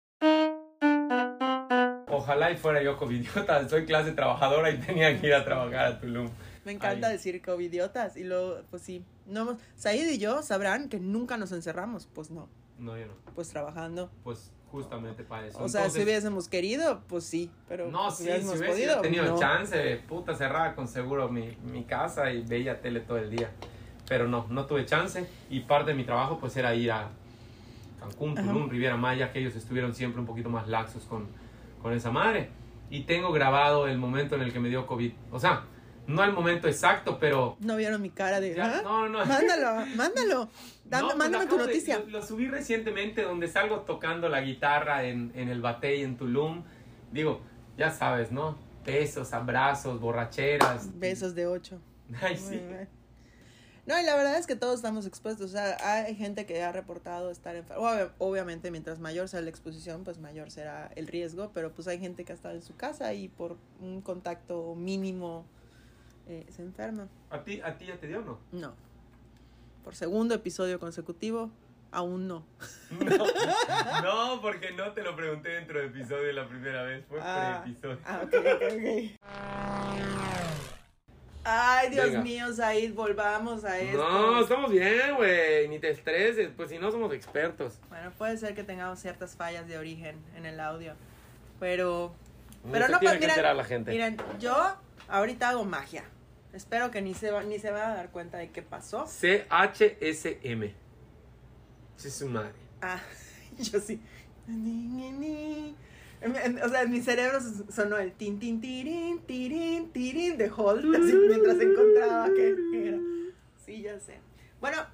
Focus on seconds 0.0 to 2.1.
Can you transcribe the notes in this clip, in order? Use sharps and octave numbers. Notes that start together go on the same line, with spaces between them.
D#4
D4
B3
C4
B3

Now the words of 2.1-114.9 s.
Ojalá y fuera yo covidiota. Soy clase trabajadora y tenía que ir a trabajar a Tulum. Me encanta Ay. decir covidiotas y luego, pues sí, no hemos, Said y yo sabrán que nunca nos encerramos, pues no, No, yo no. pues trabajando. Pues justamente para eso. O sea, si Entonces, hubiésemos querido, pues sí, pero No, si sí, si hubiésemos hubiese podido, tenido no. chance, puta, cerraba con seguro mi, mi casa y veía tele todo el día. Pero no, no tuve chance y parte de mi trabajo pues era ir a Cancún, Ajá. Tulum, Riviera Maya, que ellos estuvieron siempre un poquito más laxos con, con esa madre. y tengo grabado el momento en el que me dio COVID. O sea, no el momento exacto, pero... No vieron mi cara de... Ya, ¿ah? no, no. Mándalo, mándalo. Dame- No, pues mándame tu acabo de- noticia. lo, lo subí recientemente donde salgo tocando la guitarra en, en el Batey en Tulum. Digo, ya sabes, ¿no? Besos, abrazos, borracheras. Besos de ocho. Ay, sí. bien. No, y la verdad es que todos estamos expuestos. O sea, hay gente que ha reportado estar enfermo. Ob- Obviamente, mientras mayor sea la exposición, pues mayor será el riesgo. Pero pues hay gente que ha estado en su casa y por un contacto mínimo eh, se enferma. ¿A ti, ¿A ti ya te dio o no? No. Por segundo episodio consecutivo, aún no. No, no, porque no te lo pregunté dentro del episodio la primera vez. Fue Ah, pre-episodio. ah, ok, ok, ok. Ay, Dios Venga. mío, Said, volvamos a esto. No, estamos bien, güey. Ni te estreses, pues si no somos expertos. Bueno, puede ser que tengamos ciertas fallas de origen en el audio, pero... Pero no, pues miren, la gente. miren, yo ahorita hago magia. Espero que ni se, va, ni se van a dar cuenta de qué pasó. CHSM. Sí, su madre. Ah, yo sí. En- en- O sea, en mi cerebro sonó el tin, tin, tirín, tirín, tirín de Holt, así mientras encontraba que era. Sí, ya sé. Bueno,